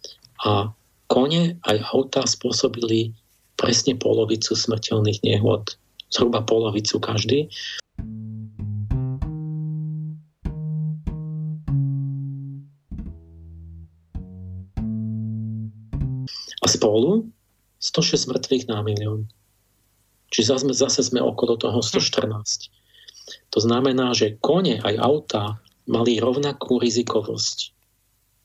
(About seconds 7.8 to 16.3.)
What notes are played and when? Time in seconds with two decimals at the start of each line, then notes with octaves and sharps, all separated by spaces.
7.98 A2
8.59 G#2
8.91 C3
9.22 D#3
10.45 D#3
11.07 D#3
11.68 C#3
12.91 E2
12.98 F#2
13.06 E2
14.15 F#2
14.77 A2
15.93 C#3
16.01 C3